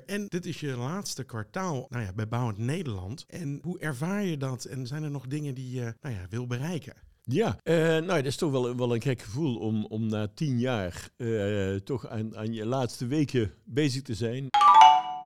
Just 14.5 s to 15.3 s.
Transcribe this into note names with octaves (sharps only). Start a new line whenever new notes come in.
G#5
D6
B5
A5
F#5